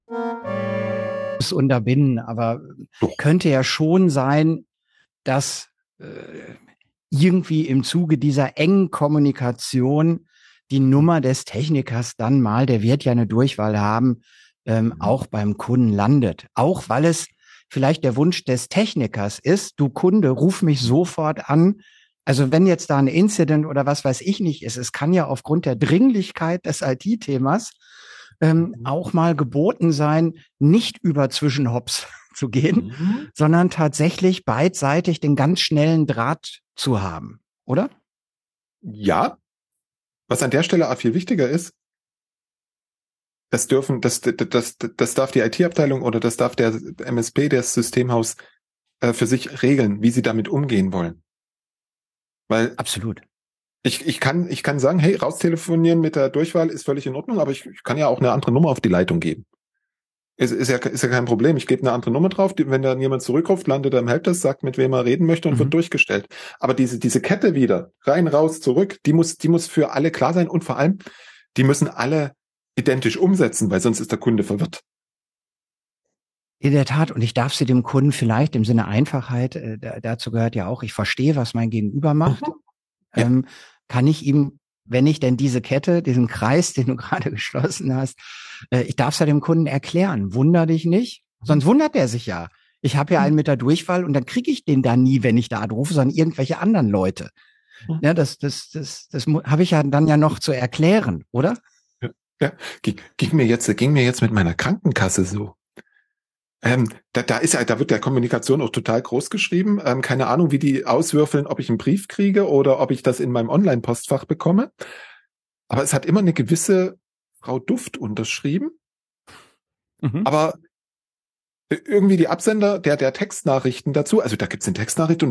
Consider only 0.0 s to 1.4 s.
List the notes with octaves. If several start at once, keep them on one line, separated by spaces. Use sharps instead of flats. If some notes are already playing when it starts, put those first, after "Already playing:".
A#3 B3 A#4
A2 G3 C#5 D5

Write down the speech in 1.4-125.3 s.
es unterbinden, aber doch. könnte ja schon sein, dass äh, irgendwie im Zuge dieser engen Kommunikation die Nummer des Technikers dann mal, der wird ja eine Durchwahl haben, ähm, mhm. auch beim Kunden landet. Auch weil es vielleicht der Wunsch des Technikers ist, du Kunde, ruf mich sofort an, also wenn jetzt da ein Incident oder was weiß ich nicht ist, es kann ja aufgrund der Dringlichkeit des IT-Themas ähm, mhm. auch mal geboten sein, nicht über Zwischenhops zu gehen, mhm. sondern tatsächlich beidseitig den ganz schnellen Draht zu haben, oder? Ja. Was an der Stelle auch viel wichtiger ist, das dürfen, das, das, das, das darf die IT-Abteilung oder das darf der MSP, das Systemhaus äh, für sich regeln, wie sie damit umgehen wollen. Weil absolut. Ich, ich kann ich kann sagen, hey, raustelefonieren mit der Durchwahl ist völlig in Ordnung, aber ich, ich kann ja auch eine andere Nummer auf die Leitung geben. Ist, ist, ja, ist ja kein Problem. Ich gebe eine andere Nummer drauf. Die, wenn dann jemand zurückruft, landet er im Helpdesk, sagt, mit wem er reden möchte und mhm. wird durchgestellt. Aber diese, diese Kette wieder, rein, raus, zurück, die muss, die muss für alle klar sein und vor allem, die müssen alle identisch umsetzen, weil sonst ist der Kunde verwirrt. In der Tat, und ich darf sie dem Kunden vielleicht im Sinne Einfachheit, äh, dazu gehört ja auch, ich verstehe, was mein Gegenüber macht, mhm. ja. ähm, kann ich ihm, wenn ich denn diese Kette, diesen Kreis, den du gerade geschlossen hast, äh, ich darf es ja dem Kunden erklären. Wunder dich nicht, sonst wundert er sich ja. Ich habe ja einen mit der Durchfall und dann kriege ich den da nie, wenn ich da anrufe, sondern irgendwelche anderen Leute. Mhm. Ja, das, das, das, das, das habe ich ja dann ja noch zu erklären, oder? Ja, ging, ging mir jetzt, ging mir jetzt mit meiner Krankenkasse so. Ähm, da, da ist ja, da wird der Kommunikation auch total groß geschrieben. Ähm, keine Ahnung, wie die auswürfeln, ob ich einen Brief kriege oder ob ich das in meinem Online-Postfach bekomme. Aber es hat immer eine gewisse Frau Duft unterschrieben. Mhm. Aber irgendwie die Absender der, der Textnachrichten dazu, also da gibt's eine Textnachricht und